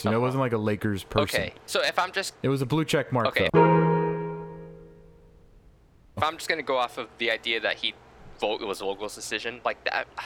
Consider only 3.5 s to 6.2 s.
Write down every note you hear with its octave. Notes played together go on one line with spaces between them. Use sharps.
E3 G#4 A#4 C5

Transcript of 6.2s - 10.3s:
if I'm just gonna go off of the idea that he, It was Vogel's decision, like that,